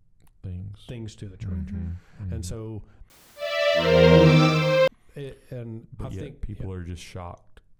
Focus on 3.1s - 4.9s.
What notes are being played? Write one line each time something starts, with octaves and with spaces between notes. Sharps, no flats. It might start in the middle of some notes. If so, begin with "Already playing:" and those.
D5 E5
E2 A#4 C5
D#3 D6 E6
C5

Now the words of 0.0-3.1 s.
things. things to the church, Mhm. Mhm. and so,